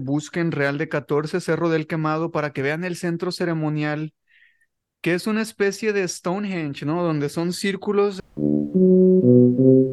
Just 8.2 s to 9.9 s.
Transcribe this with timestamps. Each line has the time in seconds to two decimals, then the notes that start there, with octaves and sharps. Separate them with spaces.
8.37 D2
8.74 F#3
9.23 B2
9.58 C3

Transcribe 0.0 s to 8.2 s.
busquen Real de 14 Cerro del Quemado para que vean el centro ceremonial, que es una especie de Stonehenge, ¿no? Donde son círculos